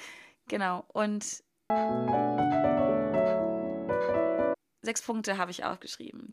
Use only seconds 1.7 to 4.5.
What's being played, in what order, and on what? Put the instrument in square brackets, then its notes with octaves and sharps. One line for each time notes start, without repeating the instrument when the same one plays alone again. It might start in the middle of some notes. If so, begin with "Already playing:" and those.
Already playing: [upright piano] A3 E5 G#5
B2
G#5
D4 D5 F#5
D3 F#5
E5
E2 D5
C#5 E5
A3
F#3 C#5 E5
E4
C#4
F#3 B4 D5
D5
E4 C#5 E5
C#4 B4 D5